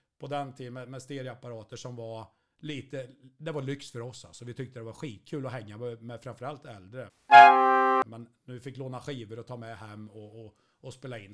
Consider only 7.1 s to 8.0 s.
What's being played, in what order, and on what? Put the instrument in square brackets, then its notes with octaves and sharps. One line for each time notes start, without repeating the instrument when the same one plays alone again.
[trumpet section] C4 G4 F5 G#5